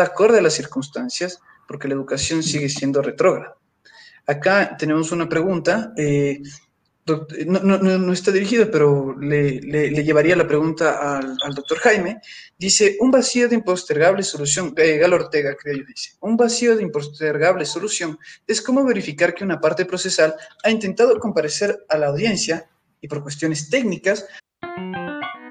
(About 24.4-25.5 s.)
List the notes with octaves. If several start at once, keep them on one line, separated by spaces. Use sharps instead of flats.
F4
F#3
F3 G5
D4
F5 F#5 C#6 D6
B3 D#4